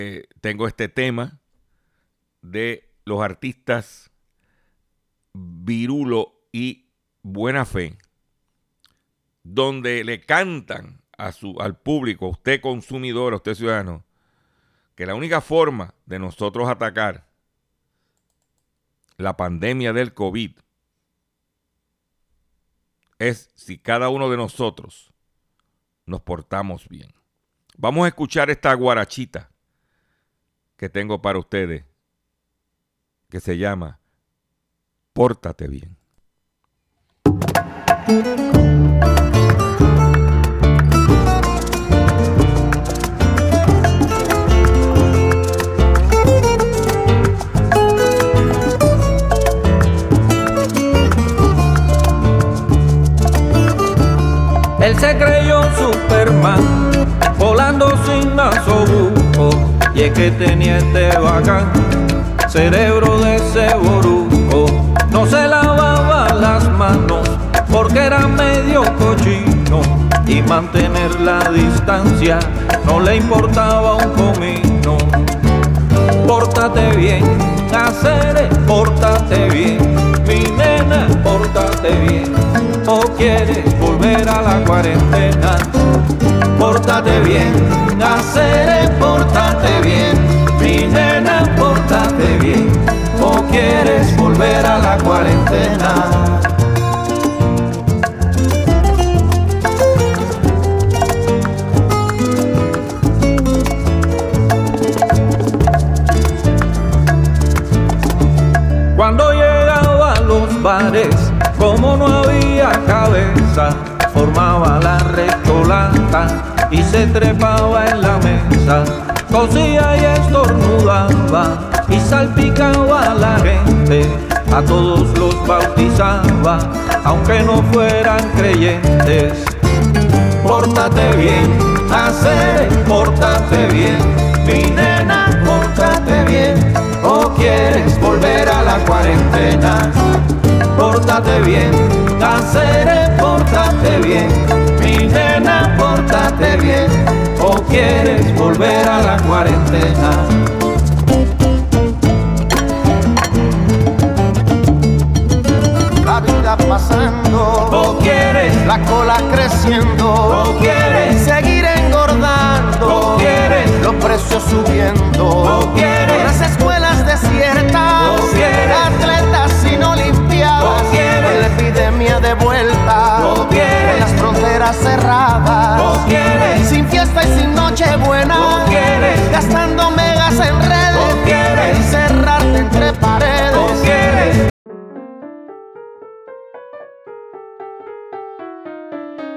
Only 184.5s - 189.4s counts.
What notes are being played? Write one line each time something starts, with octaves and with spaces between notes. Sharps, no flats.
A3
F#3 G#3
C#4
A#3 C4
D4 E4
G4 A4
G#4 A#4
A#4
A4 B4
A#4 C5
B4 C#5
D5
B4 C#5
G#4 A#4
G4 A4
G4 A4
A4
G#4 A#4
G4 A4
E4 F#4
D#4 F4
D4 E4
C#4 D#4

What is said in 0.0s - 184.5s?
tengo este tema de los artistas Virulo y Buena Fe, donde le cantan a su, al público, a usted consumidor, a usted ciudadano, que la única forma de nosotros atacar la pandemia del COVID es si cada uno de nosotros nos portamos bien. Vamos a escuchar esta guarachita que tengo para ustedes, que se llama Pórtate bien. Él se creyó Superman, volando sin masobuco, y es que tenía este bacán, cerebro de ceboruco. No se lavaba las manos porque era medio cochino y mantener la distancia no le importaba un comino. Pórtate bien, hacer, pórtate bien, mi nena, pórtate bien, o quieres volver a la cuarentena. Pórtate bien, hacer, pórtate bien, mi nena, pórtate bien, o quieres volver a la cuarentena. Como no había cabeza, formaba la recholata y se trepaba en la mesa, cosía y estornudaba y salpicaba a la gente, a todos los bautizaba, aunque no fueran creyentes. Pórtate bien, hacer, pórtate bien, mi nena, pórtate bien, o quieres volver a la cuarentena pórtate bien, Cáceres, pórtate bien, mi nena, pórtate bien, o quieres volver a la cuarentena. La vida pasando, o quieres la cola creciendo, o quieres seguir engordando, o quieres los precios subiendo, o quieres las escuelas desiertas, o quieres atletas sin olimpiadas, o quieres la epidemia de vuelta, o quieres. Las fronteras cerradas, o quieres. Sin fiesta y sin noche buena, o quieres. Gastando megas en redes, o quieres. Encerrarte entre paredes, o quieres.